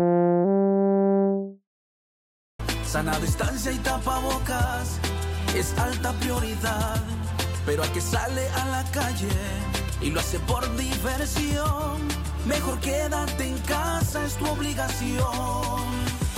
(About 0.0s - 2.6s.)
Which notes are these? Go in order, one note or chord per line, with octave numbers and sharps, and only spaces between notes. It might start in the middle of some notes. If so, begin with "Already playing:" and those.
Already playing: F3
G3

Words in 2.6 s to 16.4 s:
sana distancia y tapabocas es alta prioridad. Pero al que sale a la calle y lo hace por diversión, mejor quédate en casa, es tu obligación.